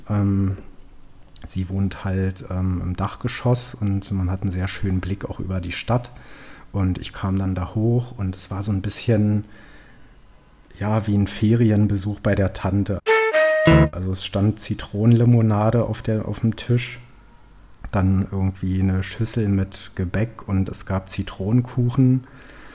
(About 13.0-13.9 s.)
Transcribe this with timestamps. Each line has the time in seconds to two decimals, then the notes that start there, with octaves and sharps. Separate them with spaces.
13.07 A4
13.33 D#5
13.67 D2 E3